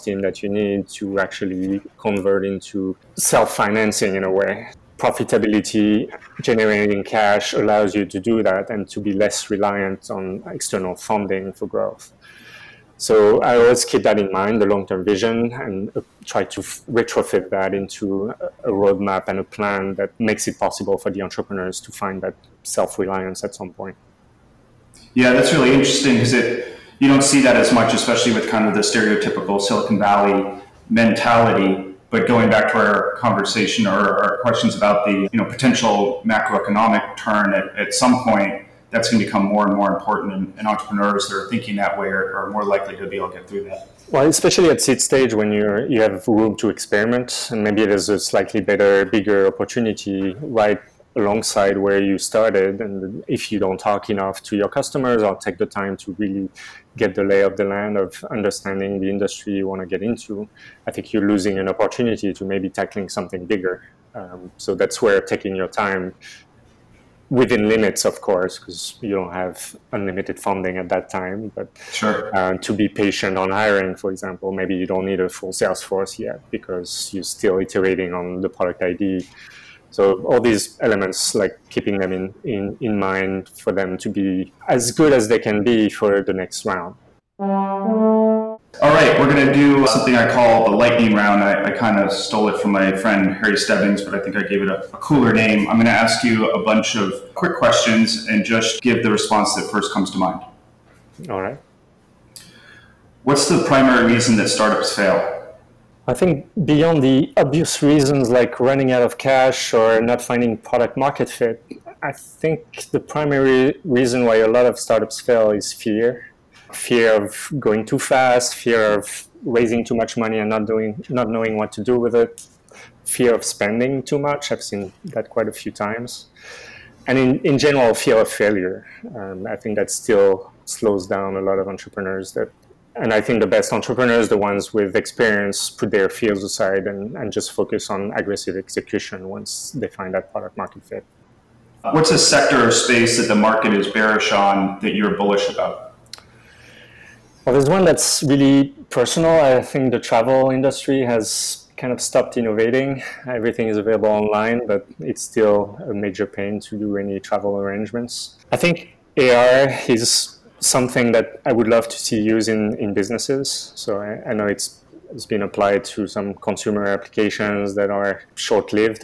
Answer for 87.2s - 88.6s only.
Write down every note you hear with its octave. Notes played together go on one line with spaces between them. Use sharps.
G3
A3